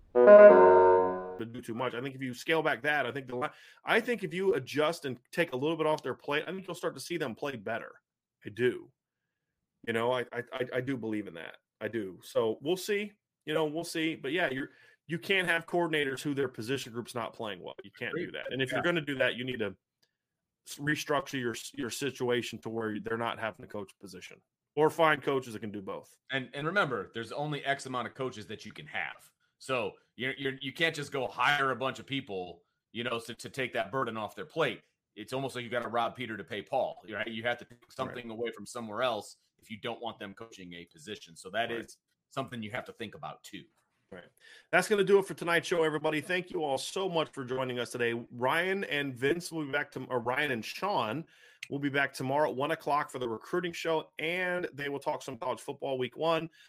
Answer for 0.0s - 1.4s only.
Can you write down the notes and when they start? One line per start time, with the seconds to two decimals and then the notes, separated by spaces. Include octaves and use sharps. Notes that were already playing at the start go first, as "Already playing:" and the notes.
0.15 B2
0.27 G#3
0.38 G#3
0.49 F#2